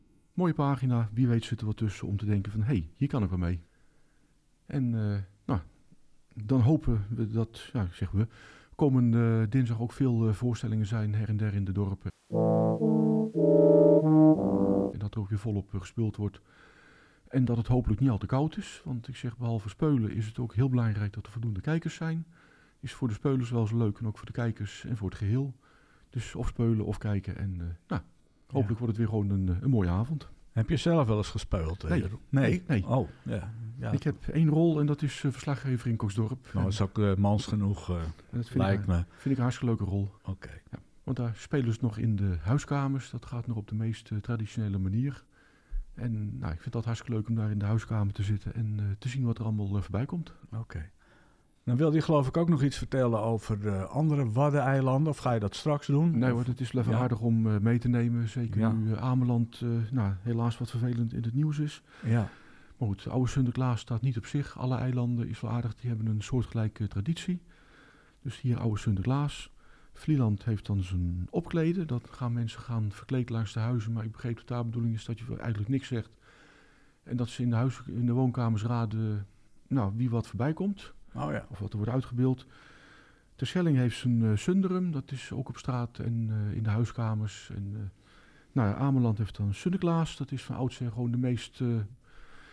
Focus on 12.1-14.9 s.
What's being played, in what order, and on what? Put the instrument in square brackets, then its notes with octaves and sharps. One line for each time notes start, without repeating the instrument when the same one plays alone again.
[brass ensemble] A2 E3
D#3 A3
E3 D4 D#4 G#4 A4 D5
D#3 D#4
B1 G2